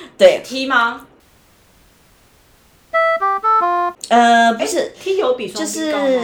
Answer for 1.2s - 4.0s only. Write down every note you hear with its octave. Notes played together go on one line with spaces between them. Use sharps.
E5
G4
A4
F4